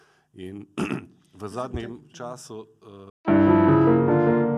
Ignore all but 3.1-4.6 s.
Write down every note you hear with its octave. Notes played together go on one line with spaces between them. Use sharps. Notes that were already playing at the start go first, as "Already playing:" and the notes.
G2 E4
F3
C#3
A#3
D3 F4
A#3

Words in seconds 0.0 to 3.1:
In v zadnjem času uh,